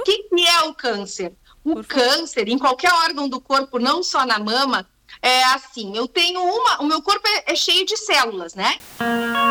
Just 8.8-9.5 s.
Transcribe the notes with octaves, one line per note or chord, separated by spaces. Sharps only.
A#3
C#5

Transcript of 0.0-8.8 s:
o que, que é o câncer. O Por câncer, favor. em qualquer órgão do corpo, não só na mama, é assim, eu tenho uma, o meu corpo é, é, cheio de células, né?